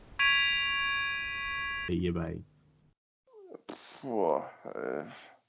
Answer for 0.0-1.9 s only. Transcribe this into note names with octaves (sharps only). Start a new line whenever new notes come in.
C#6 G#6 B6 D7 D#7 F7